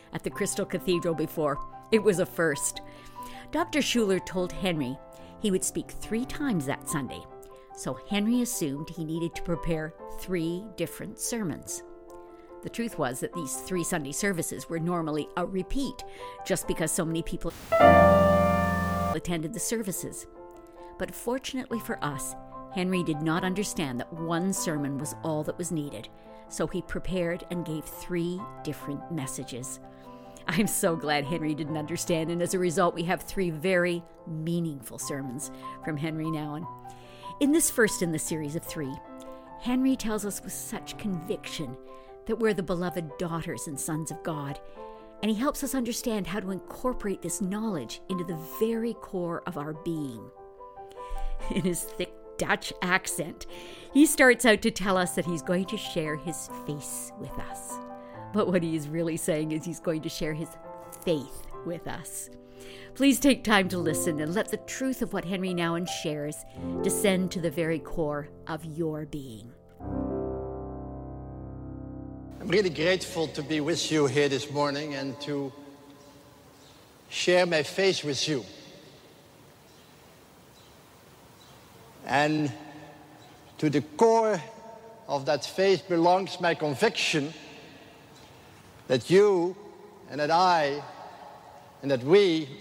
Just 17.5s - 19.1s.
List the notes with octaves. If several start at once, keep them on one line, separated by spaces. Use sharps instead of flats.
E5
F2 C3 E3 G3 D5 F5